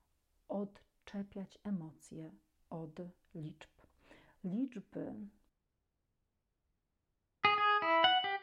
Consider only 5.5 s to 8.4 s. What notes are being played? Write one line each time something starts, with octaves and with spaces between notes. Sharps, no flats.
G#4
G#4
E4
F#5
G4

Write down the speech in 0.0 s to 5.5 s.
odczepiać emocje od liczb. Liczby